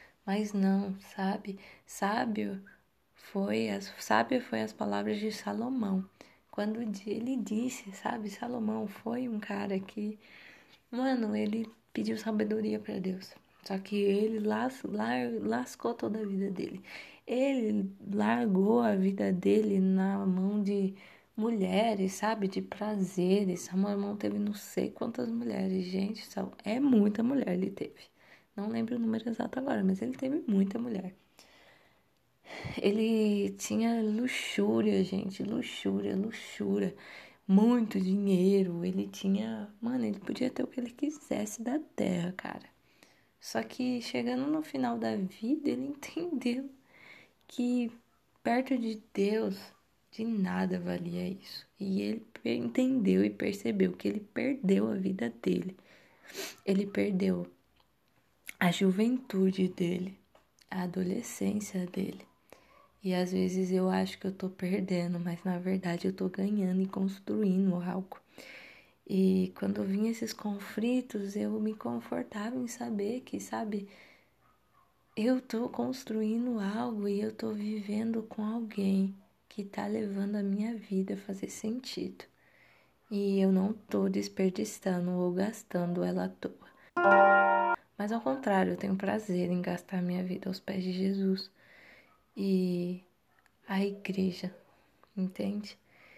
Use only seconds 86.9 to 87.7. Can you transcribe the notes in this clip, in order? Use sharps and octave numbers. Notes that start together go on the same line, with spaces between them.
F4
G3
A#4